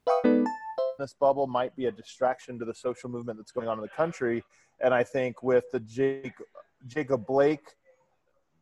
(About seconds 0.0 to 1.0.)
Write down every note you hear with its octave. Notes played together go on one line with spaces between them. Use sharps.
B4 E5 F5 G5 C#6 D#6
G#3 B3 D#4 A4 B4 D5
A5
C5 E5